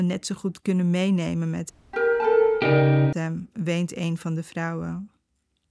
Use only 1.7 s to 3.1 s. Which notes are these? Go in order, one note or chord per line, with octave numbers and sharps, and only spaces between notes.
G4 A#4
A4 A#4 A5
C#3 D#4 G4 A#4 D5 G5